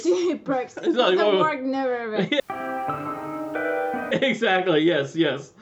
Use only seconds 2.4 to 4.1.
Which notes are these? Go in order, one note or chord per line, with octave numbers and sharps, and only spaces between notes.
C4 E4 G4
D3 E6
D#4 G#4
A#4 B4 D5 E5 G5
B3 D4 D#5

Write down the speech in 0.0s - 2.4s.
it breaks. It's like, the work never ever.